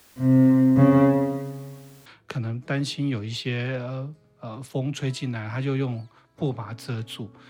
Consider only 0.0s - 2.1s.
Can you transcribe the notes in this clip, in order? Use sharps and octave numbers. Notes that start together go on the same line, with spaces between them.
C3
C#3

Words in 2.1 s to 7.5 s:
可能担心有一些呃呃风吹进来，他就用布把它遮住，